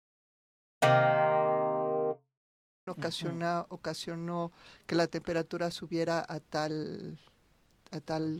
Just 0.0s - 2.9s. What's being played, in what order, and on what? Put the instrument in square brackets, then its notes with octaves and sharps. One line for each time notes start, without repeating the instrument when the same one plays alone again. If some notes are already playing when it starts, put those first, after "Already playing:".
[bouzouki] C3 D#3 A#3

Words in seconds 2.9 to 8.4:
ocasiona, ocasionó que la temperatura subiera a tal, a tal